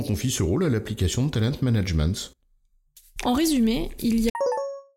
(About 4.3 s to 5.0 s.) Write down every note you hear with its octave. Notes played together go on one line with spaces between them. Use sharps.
A#5
C#5
B4
A5
C#5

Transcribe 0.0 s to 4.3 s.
on confie ce rôle à l'application de talent management. En résumé, il y